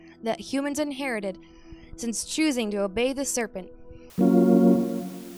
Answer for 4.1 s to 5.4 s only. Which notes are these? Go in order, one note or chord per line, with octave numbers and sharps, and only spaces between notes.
F#3 A#3 C#4 F4